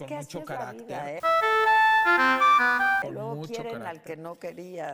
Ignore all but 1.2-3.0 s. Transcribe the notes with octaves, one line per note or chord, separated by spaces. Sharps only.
E5
A4
A5
F4
C4
D6
B3
G5